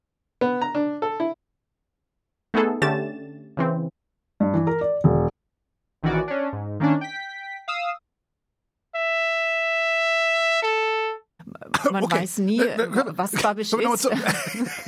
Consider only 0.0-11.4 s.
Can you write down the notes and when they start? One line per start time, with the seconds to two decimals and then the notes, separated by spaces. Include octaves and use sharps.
0.41 B3
0.62 A#5
0.75 D4
1.02 A4
1.20 E4
2.54 A3 B3 D#4 G#4 A4
2.82 D3 A3 C#4 G4 A6 E7
3.57 C#3 E3 C4
4.40 G2
4.54 E3
4.67 A#4
4.81 D5
5.04 E1
6.03 A#1 D#3 E3 C#4 F#4 D5
6.28 C#4 D4
6.53 G#2
6.80 D#3 A#3 C#4 D4
7.01 G5 B6
7.68 F5 D#6 E6
8.96 E5
10.63 A4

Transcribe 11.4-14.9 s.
man Okay. weiß nie, Äh, was Babisch ist.